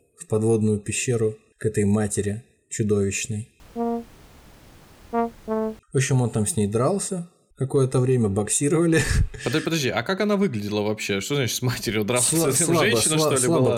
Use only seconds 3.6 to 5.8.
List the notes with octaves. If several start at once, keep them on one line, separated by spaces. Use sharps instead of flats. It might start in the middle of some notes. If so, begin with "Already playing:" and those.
A#3
A#3
A3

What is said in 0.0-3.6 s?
в подводную пещеру к этой матери чудовищной.